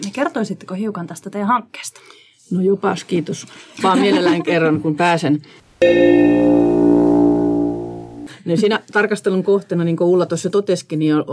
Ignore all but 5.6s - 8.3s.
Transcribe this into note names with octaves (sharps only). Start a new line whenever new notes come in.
A#1 D4 F4 C5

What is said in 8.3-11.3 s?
Niin siinä tarkastelun kohteena, niin kuin Ulla tuossa totesikin, niin